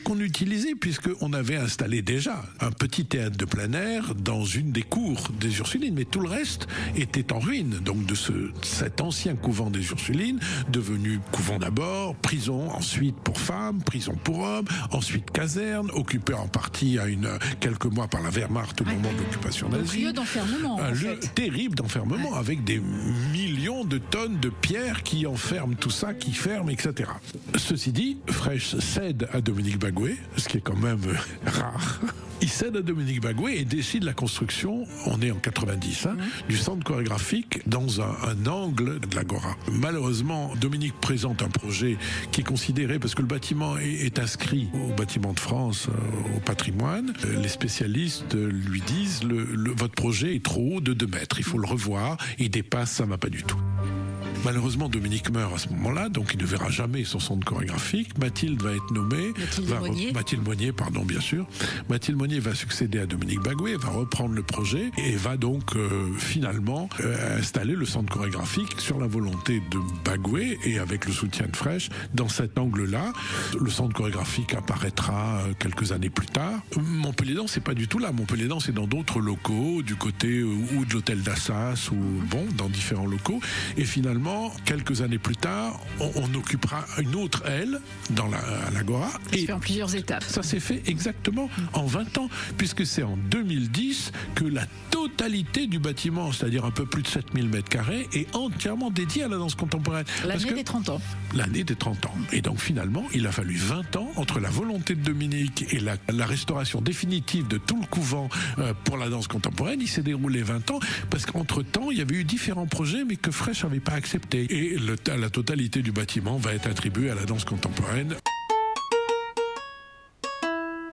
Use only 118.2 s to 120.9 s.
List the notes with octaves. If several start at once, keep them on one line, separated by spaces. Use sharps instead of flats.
A#5
A4
C#6
A#4
A#4
A#4
C#5
C#5
E4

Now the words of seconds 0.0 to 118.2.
qu'on utilise puisqu'on avait installé déjà un petit théâtre de plein air dans une des cours des Ursulines, mais tout le reste était en ruine. Donc de ce, cet ancien couvent des Ursulines, devenu couvent d'abord, prison ensuite pour femmes, prison pour hommes, ensuite caserne, occupé en partie à une, quelques mois par la Wehrmacht au moment de l'occupation nazie. Un lieu d'enfermement. Un lieu fait. terrible d'enfermement ouais. avec des millions de tonnes de pierres qui enferment tout ça, qui ferment, etc. Ceci dit, Fraîche cède à Dominique Bagoué, ce qui est quand même rare. Il cède à Dominique Bagoué et décide la construction, on est en 90, hein, mmh. du centre chorégraphique dans un, un angle de l'Agora. Malheureusement, Dominique présente un projet qui est considéré, parce que le bâtiment est, est inscrit au bâtiment de France, euh, au patrimoine, euh, les spécialistes lui disent, le, le, votre projet est trop haut de 2 mètres, il faut le revoir, il dépasse, ça va pas du tout. Malheureusement, Dominique meurt à ce moment-là, donc il ne verra jamais son centre chorégraphique. Mathilde va être nommée. Mathilde va Monnier. Mathilde pardon, bien sûr. Mathilde Monnier va succéder à Dominique Bagoué, va reprendre le projet et va donc euh, finalement euh, installer le centre chorégraphique sur la volonté de Bagoué et avec le soutien de Fraîche dans cet angle-là. Le centre chorégraphique apparaîtra euh, quelques années plus tard. Montpellier Danse, c'est pas du tout là. Montpellier Danse, c'est dans d'autres locaux, du côté ou de l'hôtel d'Assas ou bon, dans différents locaux. Et finalement, quelques années plus tard, on, on occupera une autre aile dans la, à l'Agora. Ça se fait en plusieurs étapes. Ça s'est fait exactement en 20 ans, puisque c'est en 2010 que la totalité du bâtiment, c'est-à-dire un peu plus de 7000 mètres carrés, est entièrement dédiée à la danse contemporaine. L'année des 30 ans. L'année des 30 ans. Et donc finalement, il a fallu 20 ans entre la volonté de Dominique et la, la restauration définitive de tout le couvent euh, pour la danse contemporaine. Il s'est déroulé 20 ans, parce qu'entre-temps, il y avait eu différents projets, mais que Fraîche n'avait pas accepté. Et la totalité du bâtiment va être attribuée à la danse contemporaine